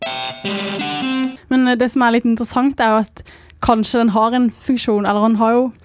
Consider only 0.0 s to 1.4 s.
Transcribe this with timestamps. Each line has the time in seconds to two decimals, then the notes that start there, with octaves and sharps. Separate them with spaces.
0.02 E5 G5
0.45 G3 G#3
0.79 D4 F#5
1.02 C4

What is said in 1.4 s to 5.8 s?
Men eh, det som er litt interessant, er jo at kanskje den har en funksjon, eller han har jo